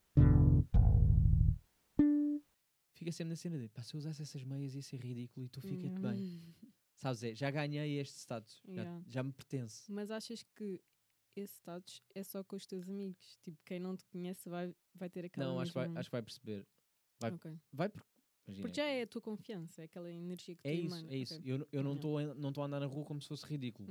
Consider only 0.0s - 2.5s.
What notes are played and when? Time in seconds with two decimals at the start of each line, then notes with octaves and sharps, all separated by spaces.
0.17 G1 E2 B2 D3
0.74 D#1 G#1
1.99 D4